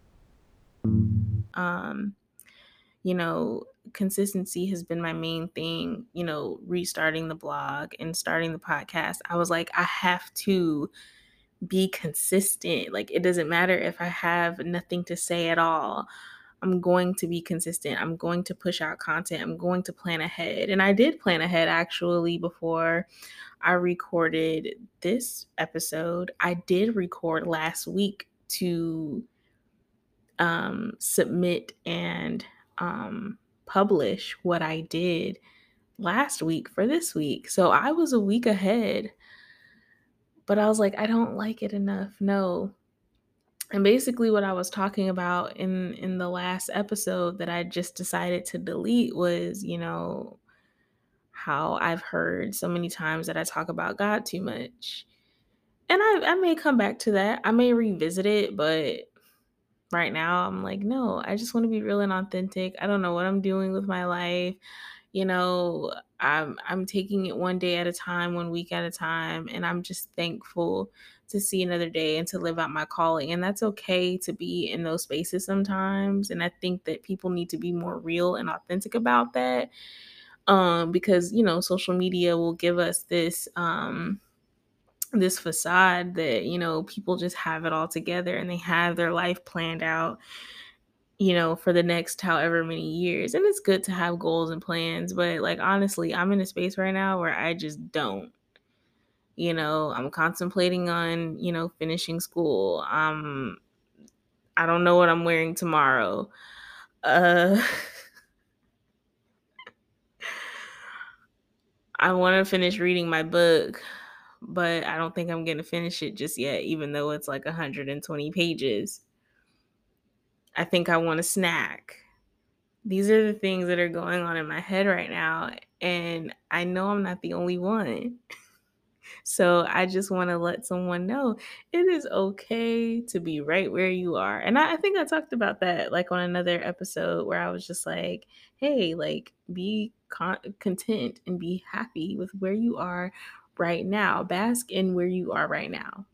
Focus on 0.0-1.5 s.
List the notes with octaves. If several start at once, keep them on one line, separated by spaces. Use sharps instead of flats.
F#2 A2